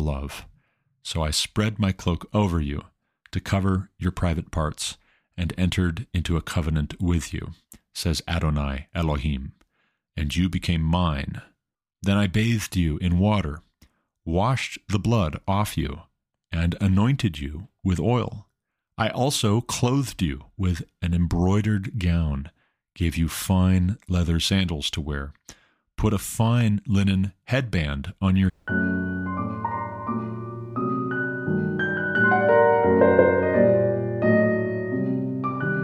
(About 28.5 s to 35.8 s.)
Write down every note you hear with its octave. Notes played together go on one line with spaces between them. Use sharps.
F#2 F#3 A3 F#6
C6
A2 A3 D6
A#5
C6
A#2 F#3 A3 D6
C3 F#3 A3 D#6
F#6
G2 D#3 F#3 A3
G6
F#6
A2 G3 F#6
C6
F#5
D5
A#4
F#2 F#3 A3 A#4
C5
C5
D#5
A#2 G3 D5
A2 F#3 A3 D#5
C3 G3
D6
C3 D#3 G3 F#6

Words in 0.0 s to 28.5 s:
love. So I spread my cloak over you to cover your private parts and entered into a covenant with you, says Adonai Elohim, and you became mine. Then I bathed you in water, washed the blood off you, and anointed you with oil. I also clothed you with an embroidered gown, gave you fine leather sandals to wear, put a fine linen headband on your